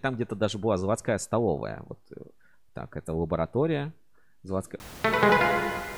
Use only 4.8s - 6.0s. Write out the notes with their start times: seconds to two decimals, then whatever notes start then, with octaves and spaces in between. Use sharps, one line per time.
5.04 A3
5.14 B4
5.23 G#3
5.32 B4
5.41 F4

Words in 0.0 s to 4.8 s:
И там где-то даже была заводская столовая. Вот э, так, это лаборатория. Заводская.